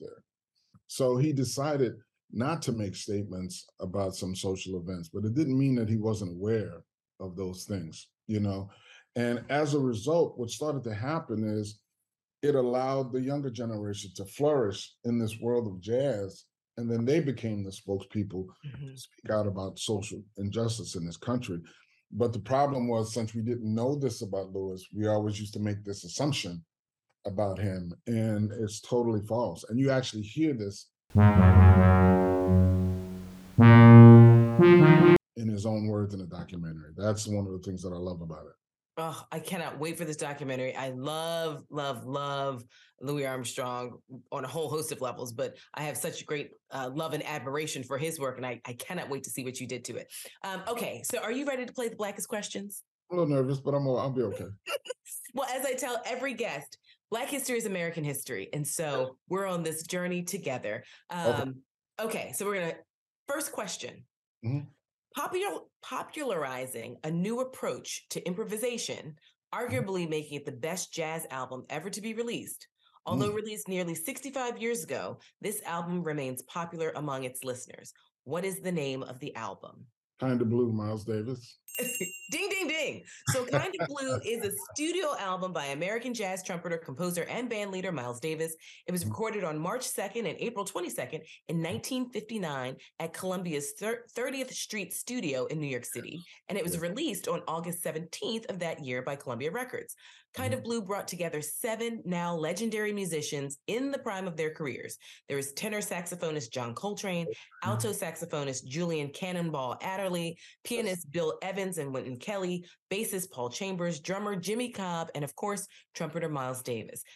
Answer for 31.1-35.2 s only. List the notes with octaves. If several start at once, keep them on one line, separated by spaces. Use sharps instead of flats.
G#2
F#2
F#2
F#2
A#2
F3
D#3
F3